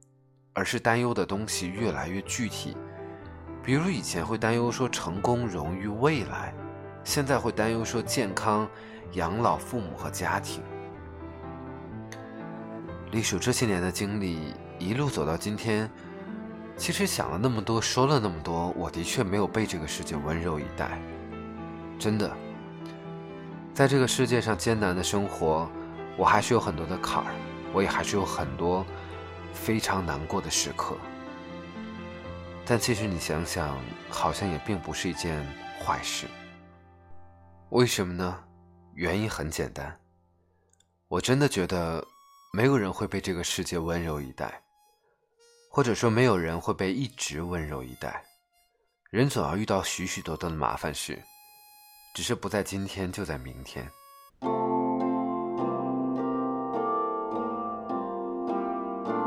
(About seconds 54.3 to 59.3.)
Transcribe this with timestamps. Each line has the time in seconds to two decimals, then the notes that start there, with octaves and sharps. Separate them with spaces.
54.42 C3 F3 A3
55.00 C4 F4 C5
55.57 C3 E3 G3 A#3
56.16 C4 G4 A#4
56.73 A#3 E4 A4 D5
57.31 A2 E3 A#3
57.89 G3 C4 F4
58.47 G3 A#3 E4
59.05 A#2 A3 D4 F4